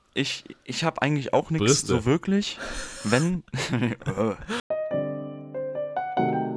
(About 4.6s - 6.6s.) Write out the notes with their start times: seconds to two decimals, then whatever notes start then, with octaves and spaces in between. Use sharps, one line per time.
4.70 D#5
4.91 D3 G3 C4 D5
5.54 C5
5.75 D5
5.96 F#5
6.16 C3 D#3 F#3 A3 C4 F#5
6.33 G5